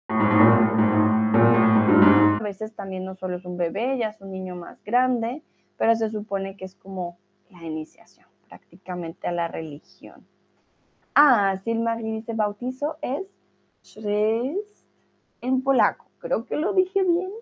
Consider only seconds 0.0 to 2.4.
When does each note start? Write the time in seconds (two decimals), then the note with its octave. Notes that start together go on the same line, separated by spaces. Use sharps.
0.10 A2
0.20 G#2
0.31 A2
0.40 A#2
0.51 A2
0.65 A2
0.78 G#2
0.92 A2
1.34 A#2
1.54 A2
1.75 G#2
1.88 G2
2.02 G#2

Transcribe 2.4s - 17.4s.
veces también no solo es un bebé, ya es un niño más grande, pero se supone que es como la iniciación prácticamente a la religión. Ah, Silmarie dice bautizo es Chrzest en polaco. Creo que lo dije bien,